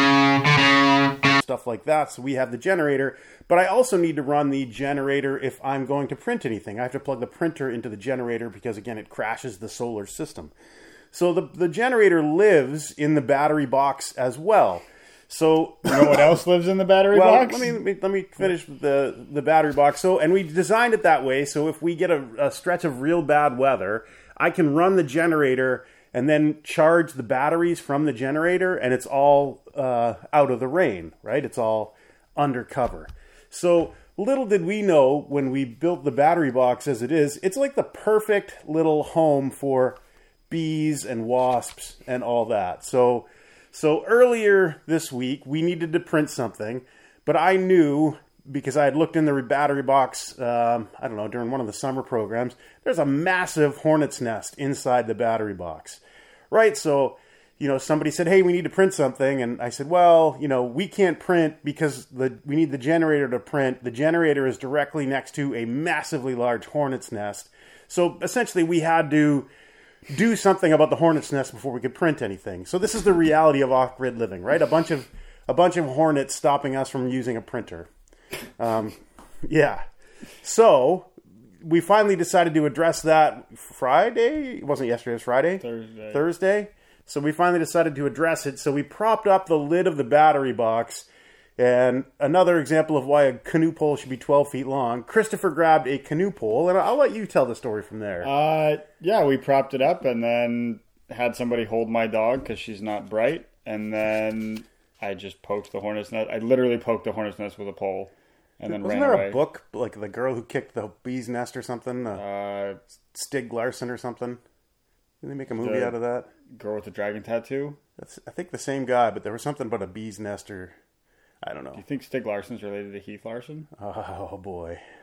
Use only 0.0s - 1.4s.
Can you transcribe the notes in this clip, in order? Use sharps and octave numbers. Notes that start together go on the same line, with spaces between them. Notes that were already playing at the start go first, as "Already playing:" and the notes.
Already playing: C#3
D3
C#3
C#3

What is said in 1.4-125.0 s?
stuff like that. So we have the generator, but I also need to run the generator if I'm going to print anything. I have to plug the printer into the generator because again, it crashes the solar system. So the the generator lives in the battery box as well. So You know what else lives in the battery well, box? let me, let me let me finish the the battery box. So, and we designed it that way. So, if we get a, a stretch of real bad weather, I can run the generator and then charge the batteries from the generator, and it's all uh, out of the rain. Right? It's all undercover. So, little did we know when we built the battery box as it is, it's like the perfect little home for bees and wasps and all that. So so earlier this week, we needed to print something, but I knew because I had looked in the battery box, um, I don't know, during one of the summer programs, there's a massive hornet's nest inside the battery box. Right? So, you know, somebody said, hey, we need to print something. And I said, well, you know, we can't print because the, we need the generator to print. The generator is directly next to a massively large hornet's nest. So essentially, we had to do something about the hornet's nest before we could print anything. So this is the reality of off-grid living, right? A bunch of a bunch of hornets stopping us from using a printer. Um, yeah. So we finally decided to address that Friday. It wasn't yesterday. It was Friday. Thursday. Thursday. So we finally decided to address it. So we propped up the lid of the battery box. And another example of why a canoe pole should be 12 feet long. Christopher grabbed a canoe pole, and I'll let you tell the story from there. Uh, yeah, we propped it up and then had somebody hold my dog because she's not bright, and then I just poked the hornet's nest. I literally poked the hornet's nest with a pole, and then Wasn't there away. a book like the girl who kicked the bee's nest or something? Uh, Uh, Stieg Larsson or something? Did they make a movie out of that? girl with the dragon tattoo. That's I think the same guy, but there was something about a bee's nest or I don't know. Do you think Stieg Larsson's related to Heath Larson? Oh boy,